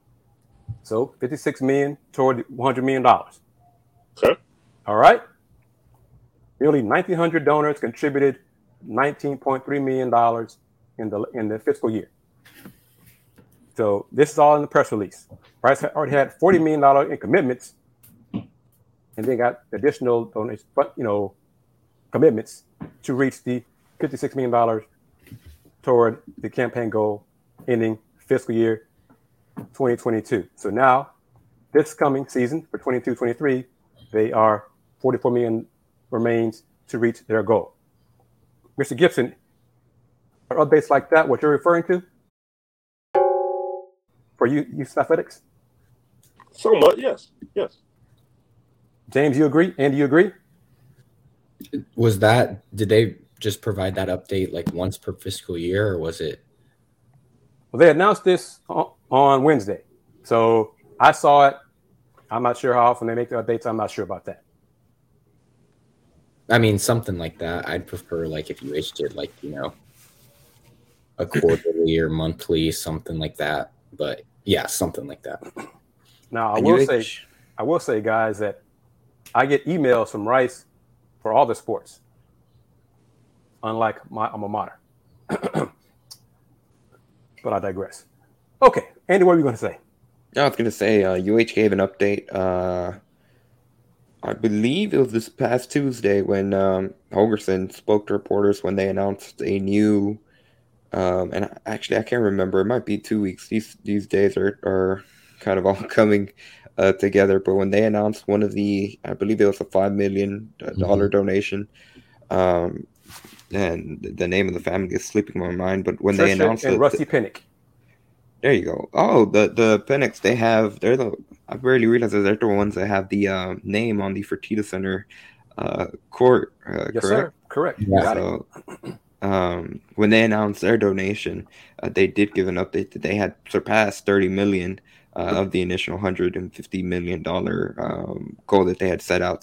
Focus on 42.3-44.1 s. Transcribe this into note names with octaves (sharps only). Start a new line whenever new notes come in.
F#4 G4 C5 C#5 G5 G#5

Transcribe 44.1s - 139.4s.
for you, youth athletics? Somewhat, yes, yes. James, you agree? And you agree? Was that did they just provide that update like once per fiscal year, or was it? Well, they announced this on Wednesday, so I saw it. I'm not sure how often they make the updates. I'm not sure about that. I mean, something like that. I'd prefer like if UH did like you know a quarterly or monthly, something like that. But yeah, something like that. Now I will UH... say, I will say, guys, that I get emails from Rice for all the sports. unlike my alma mater. but I digress. Okay, Andy, what are you going to say? I was going to say uh, UH gave an update. Uh, I believe it was this past Tuesday when um, Holgorsen spoke to reporters when they announced a new. Um, and actually, I can't remember. It might be two weeks. These these days are, are kind of all coming uh, together. But when they announced one of the, I believe it was a five million dollar mm-hmm. donation, um, and the name of the family is slipping my mind. But when Trisha they announced and it, Rusty Pinnick. There you go. Oh, the the Pinnicks, they have they're the I barely realized that they're the ones that have the uh, name on the Fertitta Center uh, court. Uh, yes, correct? sir. Correct. Yeah. So, um, when they announced their donation, uh, they did give an update that they had surpassed 30 million uh, of the initial 150 million dollar um, goal that they had set out.